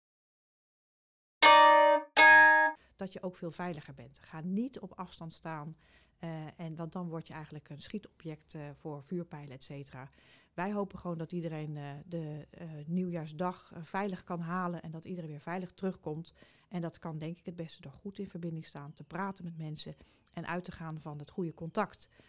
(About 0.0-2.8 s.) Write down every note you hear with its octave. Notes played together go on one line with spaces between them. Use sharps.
D#4 D5
D#4 G#5